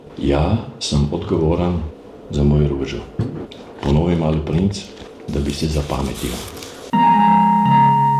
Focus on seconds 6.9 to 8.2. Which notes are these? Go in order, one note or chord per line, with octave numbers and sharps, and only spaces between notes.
F3 G#3 B3 A#5
G#5
A#5
C#3 A#5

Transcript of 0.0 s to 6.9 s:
Ja sam odgovoran za moju ružu. Ponovi mali princ, da bi si zapametio.